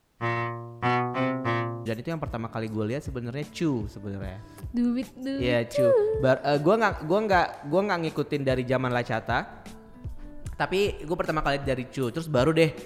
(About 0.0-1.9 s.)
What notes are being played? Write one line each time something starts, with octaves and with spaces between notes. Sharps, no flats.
A#2
B2
C3
A#2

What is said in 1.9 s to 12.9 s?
Dan itu yang pertama kali gue lihat sebenarnya Chu sebenarnya. Do it do it Iya cu. Bar, eh, gua nggak gua nggak gua nggak ngikutin dari zaman Lacata. Tapi gue pertama kali dari Cu, terus baru deh